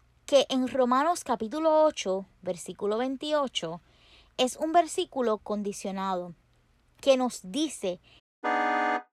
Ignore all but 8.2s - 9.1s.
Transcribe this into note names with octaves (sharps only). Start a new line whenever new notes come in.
B3 D4 D#4 G#4 B4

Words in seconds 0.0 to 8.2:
que en Romanos capítulo 8, versículo 28, es un versículo condicionado que nos dice,